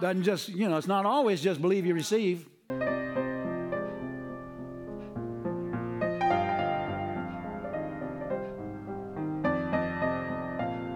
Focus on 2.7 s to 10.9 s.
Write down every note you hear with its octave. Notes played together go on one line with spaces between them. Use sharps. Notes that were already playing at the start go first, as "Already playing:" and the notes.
Already playing: C3 C5
D#5
C3 D5
C3 C5
F3
G#3 D5
C3
C3
C3
G#3
A#2
F3
A#2
F3 D#5
G5
G2 F5
G5
D3 F5
G2
F2
G#3
D5
D#3 D#5
C3 D5
D5
G3 C5
G#2
G3
D#3
F2 D5
F2 D#5
C3 D#5
F2
A#2 F5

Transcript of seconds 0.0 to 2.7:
Doesn't just, you know, it's not always just believe you receive.